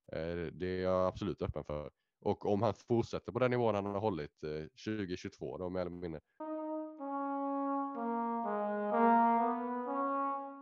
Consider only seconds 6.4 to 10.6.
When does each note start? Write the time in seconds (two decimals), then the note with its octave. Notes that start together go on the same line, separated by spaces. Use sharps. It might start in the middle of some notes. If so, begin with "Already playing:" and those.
Already playing: D#4
7.01 C#4
7.96 A#3
8.44 G#3
8.92 A#3
9.39 B3
9.87 C#4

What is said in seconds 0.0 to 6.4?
Det är jag absolut öppen för. Och om han fortsätter på den nivån han har hållit 2022 då mer eller mindre